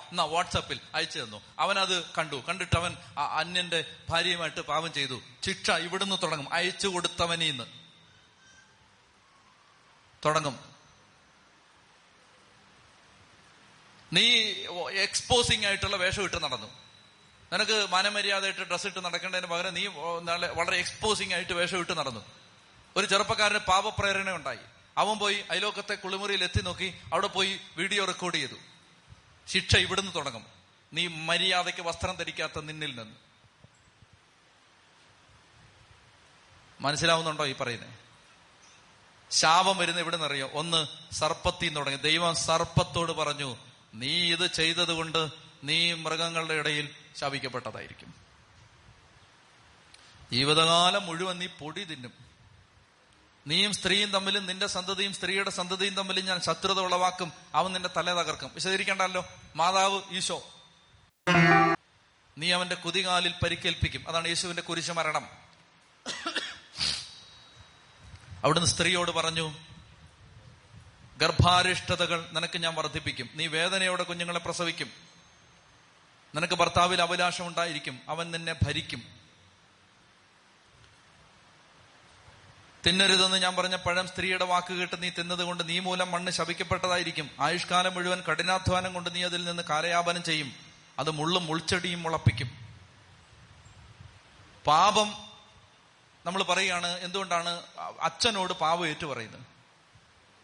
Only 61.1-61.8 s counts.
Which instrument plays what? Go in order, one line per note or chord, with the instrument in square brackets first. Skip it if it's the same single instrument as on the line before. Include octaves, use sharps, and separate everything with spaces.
[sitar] F3
[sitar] E3 [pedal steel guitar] F4
[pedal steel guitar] G4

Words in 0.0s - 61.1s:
എന്നാ വാട്സാപ്പിൽ അയച്ചു തന്നു. അവൻ അത് കണ്ടു. കണ്ടിട്ട് അവൻ അന്യന്റെ ഭാര്യയുമായിട്ട് പാപം ചെയ്തു. ശിക്ഷ ഇവിടുന്ന് തുടങ്ങും. അയച്ചു കൊടുത്തവനീന്ന് തുടങ്ങും. നീ എക്സ്പോസിംഗ് ആയിട്ടുള്ള വേഷം ഇട്ട് നടന്നു. നിനക്ക് മാനമര്യാദയായിട്ട് ഡ്രസ്സ് ഇട്ട് നടക്കേണ്ടതിന് പകരം നീ വളരെ എക്സ്പോസിംഗ് ആയിട്ട് വേഷം ഇട്ട് നടന്നു. ഒരു ചെറുപ്പക്കാരന് പാപപ്രേരണ ഉണ്ടായി അവൻ പോയി അയലോക്കത്തെ കുളിമുറിയിൽ എത്തി നോക്കി അവിടെ പോയി വീഡിയോ റെക്കോർഡ് ചെയ്തു. ശിക്ഷ ഇവിടുന്ന് തുടങ്ങും. നീ മര്യാദയ്ക്ക് വസ്ത്രം ധരിക്കാത്ത നിന്നിൽ നിന്ന്. മനസ്സിലാവുന്നുണ്ടോ ഈ പറയുന്നത് ശാപം വരുന്ന ഇവിടെ നിന്നറിയോ ഒന്ന് സർപ്പത്തിൽ തുടങ്ങി. ദൈവം സർപ്പത്തോട് പറഞ്ഞു നീ ഇത് ചെയ്തതുകൊണ്ട് നീ മൃഗങ്ങളുടെ ഇടയിൽ ശാപിക്കപ്പെട്ടതായിരിക്കും. ജീവിതകാലം മുഴുവൻ നീ പൊടി തിന്നും. നീയും സ്ത്രീയും തമ്മിലും നിന്റെ സന്തതിയും സ്ത്രീയുടെ സന്തതിയും തമ്മിലും ഞാൻ ശത്രുത ഉളവാക്കും. അവൻ നിന്റെ തല തകർക്കും. വിശദീകരിക്കണ്ടല്ലോ മാതാവ് ഈശോ